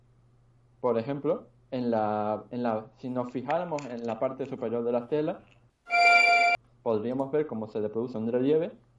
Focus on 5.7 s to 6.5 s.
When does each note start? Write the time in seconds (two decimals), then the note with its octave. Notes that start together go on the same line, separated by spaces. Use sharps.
5.91 F5 D7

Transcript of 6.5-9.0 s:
podríamos ver cómo se reproduce un relieve